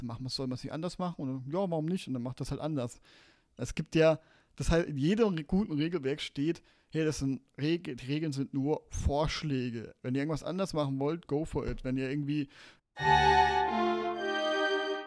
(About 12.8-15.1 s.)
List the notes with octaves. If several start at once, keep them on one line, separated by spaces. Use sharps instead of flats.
D2 G4 F#5 G#5 A5 A#6
A3 F4
D#4 G4 D#5 G6